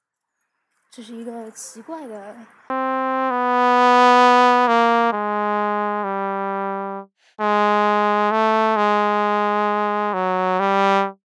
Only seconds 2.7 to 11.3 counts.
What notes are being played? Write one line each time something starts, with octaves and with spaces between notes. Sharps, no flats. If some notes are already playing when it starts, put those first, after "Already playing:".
Already playing: C4
B3
A#3
G#3
G3
G#3
A3
G#3
F#3
G3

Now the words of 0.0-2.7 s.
这是一个奇怪的